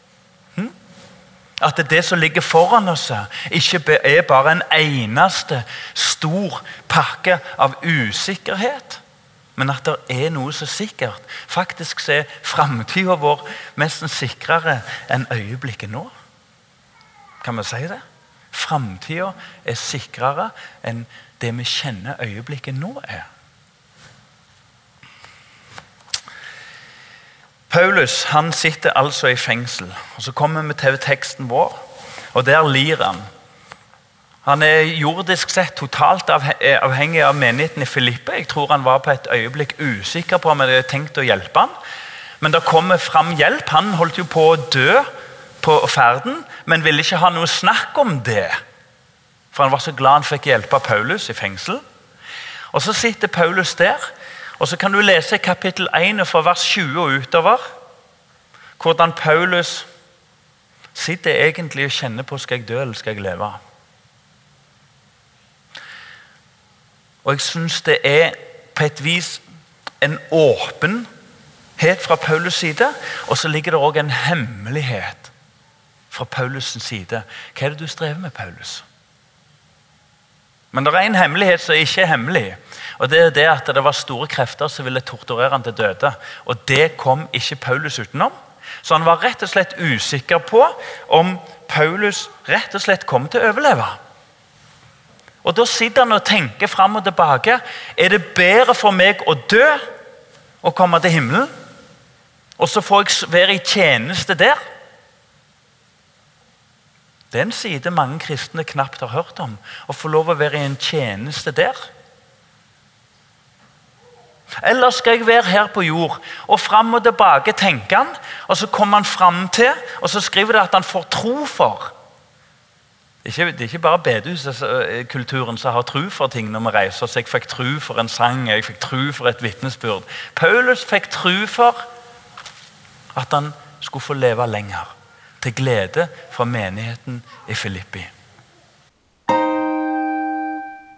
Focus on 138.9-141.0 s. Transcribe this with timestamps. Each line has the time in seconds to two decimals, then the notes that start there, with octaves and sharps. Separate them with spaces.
139.29 D#4 C5 G5 A#5